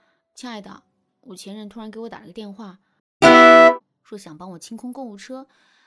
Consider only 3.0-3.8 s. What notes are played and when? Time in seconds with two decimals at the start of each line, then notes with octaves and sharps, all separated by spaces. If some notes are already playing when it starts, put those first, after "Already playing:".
3.22 B3 E4 G4
3.34 E5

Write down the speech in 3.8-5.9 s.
说想帮我清空购物车，